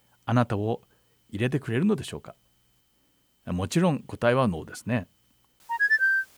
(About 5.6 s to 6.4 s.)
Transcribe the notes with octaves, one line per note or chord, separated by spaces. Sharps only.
A#5
G#6
A6
G6